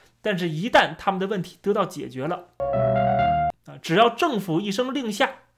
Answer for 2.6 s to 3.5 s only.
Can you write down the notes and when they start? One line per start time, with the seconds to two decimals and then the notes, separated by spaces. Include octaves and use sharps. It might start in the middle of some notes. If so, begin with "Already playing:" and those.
Already playing: C2 C#5 F5
2.73 B2 G3 E5
2.96 F5
3.07 F#5
3.19 D#2 F5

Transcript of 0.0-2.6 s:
但是一旦他们的问题得到解决了